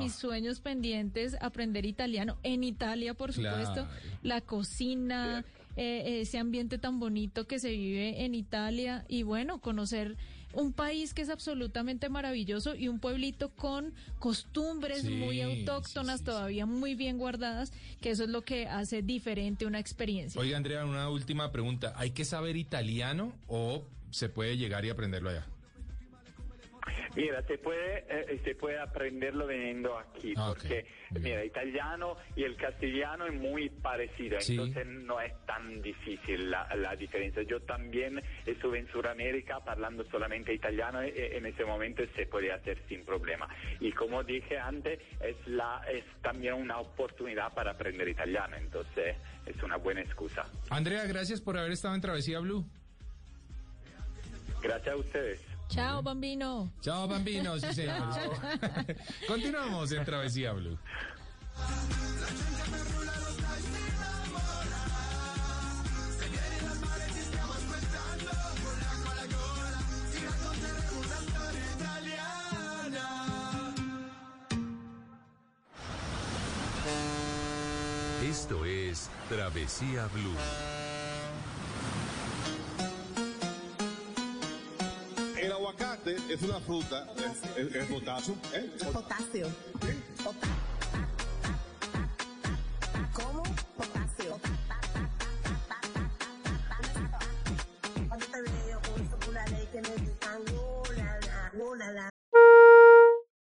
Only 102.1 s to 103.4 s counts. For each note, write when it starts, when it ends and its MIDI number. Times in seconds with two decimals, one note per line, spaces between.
102.35 103.15 70